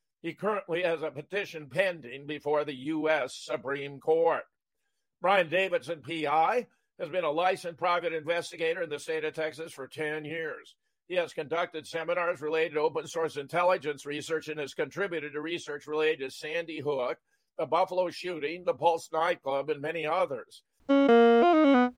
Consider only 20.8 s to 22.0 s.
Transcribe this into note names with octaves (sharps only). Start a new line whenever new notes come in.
C#4
A#3
F4
D#4
C#4
B3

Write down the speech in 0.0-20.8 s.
He currently has a petition pending before the U.S. Supreme Court. Brian Davidson, PI, has been a licensed private investigator in the state of Texas for 10 years. He has conducted seminars related to open source intelligence research and has contributed to research related to Sandy Hook, the Buffalo shooting, the Pulse nightclub, and many others.